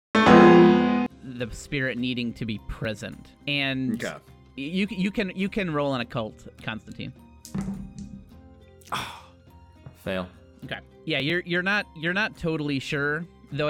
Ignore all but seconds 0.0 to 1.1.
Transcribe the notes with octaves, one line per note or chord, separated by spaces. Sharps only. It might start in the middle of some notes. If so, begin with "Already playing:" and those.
A3
F2 F3 G#3 B3